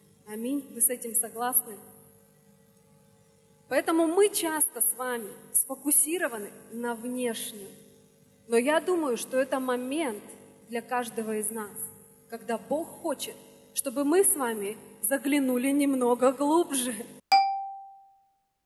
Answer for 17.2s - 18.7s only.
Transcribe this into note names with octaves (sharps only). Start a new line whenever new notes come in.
G5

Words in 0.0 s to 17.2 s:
Аминь. Вы с этим согласны? Поэтому мы часто с вами сфокусированы на внешнем. Но я думаю, что это момент для каждого из нас, когда Бог хочет, чтобы мы с вами заглянули немного глубже,